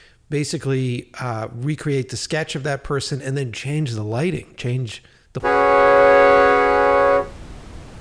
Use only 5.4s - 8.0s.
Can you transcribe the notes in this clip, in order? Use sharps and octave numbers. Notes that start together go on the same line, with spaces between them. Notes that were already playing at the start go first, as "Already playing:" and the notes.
C#4 F#4 G#4 B4 C#5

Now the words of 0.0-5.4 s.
basically uh, recreate the sketch of that person, and then change the lighting, change the